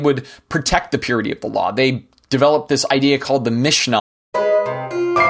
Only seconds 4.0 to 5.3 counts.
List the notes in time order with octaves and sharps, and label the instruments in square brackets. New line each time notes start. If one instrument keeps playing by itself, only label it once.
[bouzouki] G#3 B4 D#5
C3
F4
[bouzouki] E3 F3 E4 [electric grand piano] D6 C7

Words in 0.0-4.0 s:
would protect the purity of the law. They developed this idea called the Mishnah,